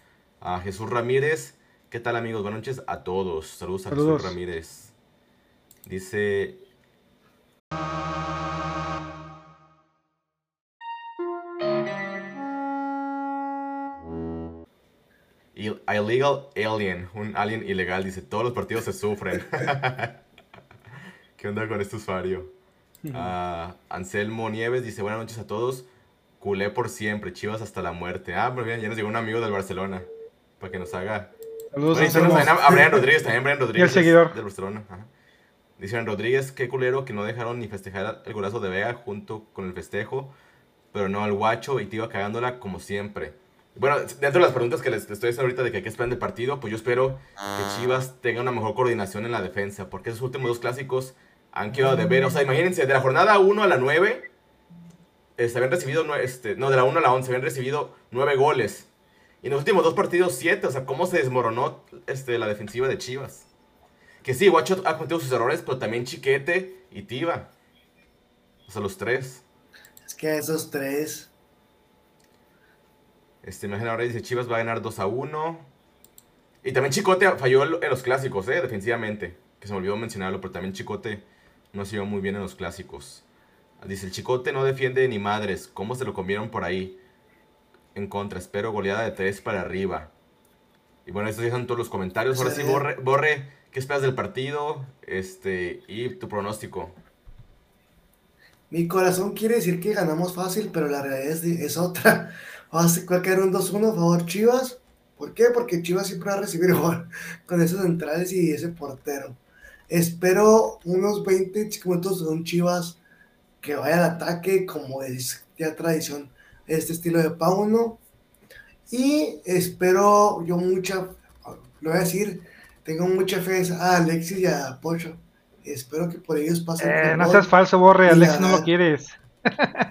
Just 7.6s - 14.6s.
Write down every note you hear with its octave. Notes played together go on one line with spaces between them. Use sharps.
D#2 D#3 E3 C#5 D#5 G5
A#5
F4
D2 D#5
G3 B6
C#4
E2